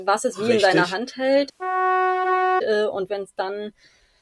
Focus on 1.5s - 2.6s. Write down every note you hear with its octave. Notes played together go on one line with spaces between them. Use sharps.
F#4
F#4